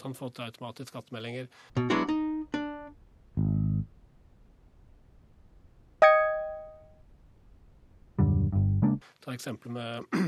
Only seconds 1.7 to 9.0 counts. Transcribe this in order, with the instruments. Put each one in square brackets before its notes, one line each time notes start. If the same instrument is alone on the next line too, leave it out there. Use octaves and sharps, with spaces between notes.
[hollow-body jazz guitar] B2
F#3 G#3 B3 D4 E4 F#4
D#4
D4
[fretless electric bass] G#1
[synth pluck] D#5 G5 D#6 G#6 C#7
[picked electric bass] D#1 F#2 D3 G3
G1 G2
C#3 G#3 A#3 D4